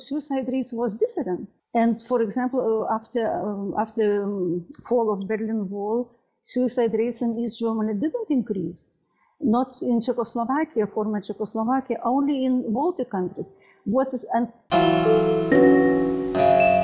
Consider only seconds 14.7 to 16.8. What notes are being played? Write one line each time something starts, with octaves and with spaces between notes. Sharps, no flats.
E3 F#3 F4
A4
C#4 D4 F#4 B4 A#6
F#2 C#3
E7